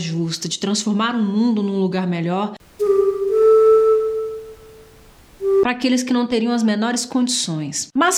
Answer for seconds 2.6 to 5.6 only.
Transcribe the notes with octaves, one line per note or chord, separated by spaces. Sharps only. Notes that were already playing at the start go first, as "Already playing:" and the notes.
G#4
G4
A4
G4